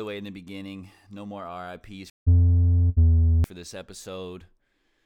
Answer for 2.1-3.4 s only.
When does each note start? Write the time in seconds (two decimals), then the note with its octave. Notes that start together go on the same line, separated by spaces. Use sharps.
2.27 F2
2.97 E2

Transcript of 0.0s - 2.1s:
the way in the beginning. No more RIPS